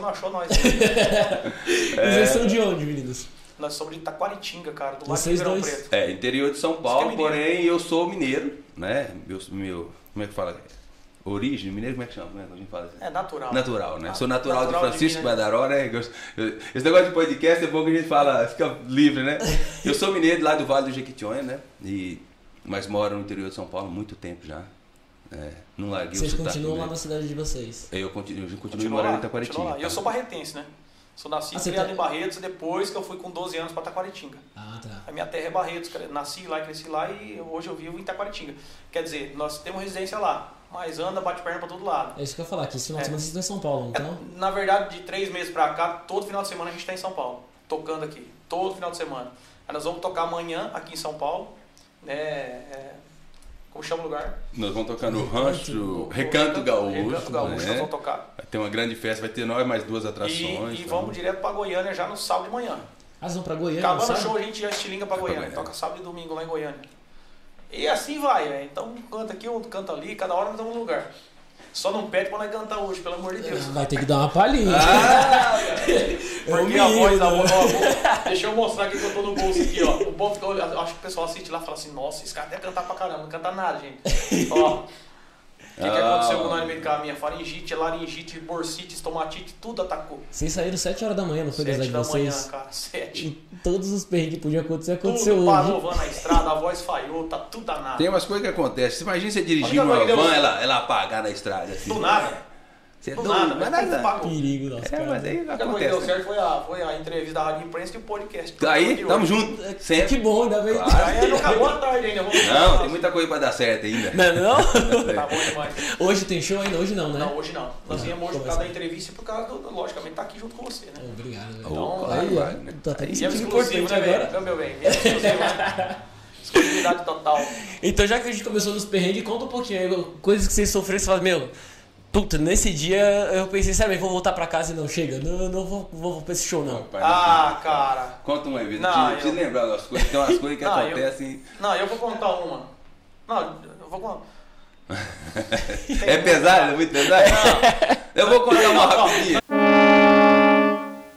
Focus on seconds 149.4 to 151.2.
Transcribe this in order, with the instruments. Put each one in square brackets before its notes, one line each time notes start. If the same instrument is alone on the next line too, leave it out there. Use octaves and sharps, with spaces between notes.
[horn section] G#3 C#4 D4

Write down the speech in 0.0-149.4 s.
não achou nós. é. Vocês são de onde, meninos? Nós somos de Itaquaritinga, cara, do lado de Ribeirão Preto. É, interior de São Paulo, é porém eu sou mineiro, né? Meu, meu, como é que fala? Origem, mineiro, como é que chama? Como é que a gente fala assim? É natural. Natural, né? Ah, sou natural, natural de Francisco Badaró, né? Esse negócio de podcast é bom que a gente fala, fica livre, né? Eu sou mineiro lá do Vale do Jequitinhonha, né? E mas moro no interior de São Paulo há muito tempo já. É, não larguei Vocês continuam lá na cidade de vocês? Eu continuo, eu continuo morando em Itaquaritinga. E eu sou barretense, né? Sou nascido ah, criado tá... em Barretos depois que eu fui com 12 anos para Taquaritinga. Ah, tá. A minha terra é Barretos, nasci lá, cresci lá e hoje eu vivo em Taquaritinga. Quer dizer, nós temos residência lá, mas anda, bate perna para todo lado. É isso que eu ia falar, que esse final de é. semana vocês estão em São Paulo, então? É, na verdade, de três meses para cá, todo final de semana a gente está em São Paulo, tocando aqui, todo final de semana. Aí nós vamos tocar amanhã aqui em São Paulo, né? É, como chama o lugar? Nós vamos tocar no Rancho Recanto Gaúcho. Recanto Gaúcho, né? nós vamos tocar. Vai ter uma grande festa, vai ter nós mais duas atrações. E, e vamos direto para Goiânia já no sábado de manhã. Ah, vão para Goiânia? Acabando o show, a gente já estilinga para Goiânia. Goiânia. Toca sábado e domingo lá em Goiânia. E assim vai, né? Então um canta aqui, outro canta ali, cada hora nós estamos num lugar. Só não pede pra nós cantar hoje, pelo amor de Deus. Vai ter que dar uma palhinha. Ah, Porque é a voz, a voz, Deixa eu mostrar aqui que eu tô no bolso aqui, ó. O povo fica olhando, acho que o pessoal assiste lá e fala assim, nossa, esse cara deve cantar pra caramba, não canta nada, gente. ó. O que, que ah, aconteceu com no meio do caminho? Faringite, laringite, bursite, estomatite, tudo atacou. Vocês saíram 7 horas da manhã, não foi 7 da vocês? manhã, cara, 7. E todos os perrengues que podiam acontecer, aconteceu tudo hoje. parou, van na estrada, a voz falhou, tá tudo danado. Tem umas coisas que acontecem. Imagina você dirigir uma van, ela, ela apagar na estrada. Assim. Do nada. Você é do nada, mas nada. Perigo, nossa. É, cara. mas aí acontece. O que deu certo foi a, foi a entrevista da Rádio Imprensa e o podcast. Tá aí, tamo junto. É, sempre. Que bom, ainda bem. Claro. Aí não acabou a tarde ainda. Vamos não, tem muita coisa pra dar certo ainda. Não, não? tá bom demais. Hoje tem show ainda? Hoje não, né? Não, hoje não. Nós viemos hoje por causa da entrevista e por causa do, logicamente, tá aqui junto com você, né? Obrigado. Então, oh, aí, vai, né? Tá até me sentindo importante agora. Meu, meu bem, exclusividade total. Então, já que a gente começou nos perrengues, conta um pouquinho aí, coisas que vocês sofreram, você fala, meu, Puta, nesse dia eu pensei, sabe, vou voltar pra casa e não chega. Não, não vou, vou pra esse show, não. ah, cara. Conta uma vez. Não, eu... lembrar das coisas. Tem umas coisas que não, acontecem. Eu... Não, eu vou contar uma. Não, eu vou contar. é pesado? É muito pesado? Não. Eu vou contar uma rapidinha.